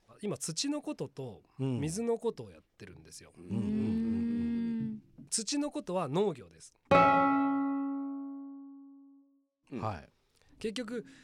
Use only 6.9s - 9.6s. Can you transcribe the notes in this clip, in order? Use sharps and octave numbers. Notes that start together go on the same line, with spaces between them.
C#4 E5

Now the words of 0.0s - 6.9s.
今土のことと水のことをやってるんですよ。土のことは農業です。